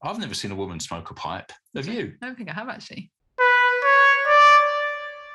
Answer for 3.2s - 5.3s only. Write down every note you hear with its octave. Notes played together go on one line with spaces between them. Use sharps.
B4
C#5
D5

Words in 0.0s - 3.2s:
I've never seen a woman smoke a pipe. Have you? I don't think I have actually.